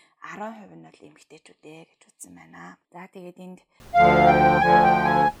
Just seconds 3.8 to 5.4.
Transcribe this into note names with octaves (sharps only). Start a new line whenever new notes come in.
D2 D3 F3 F5
G5
D2 D3 F3 G#5
G5
G#5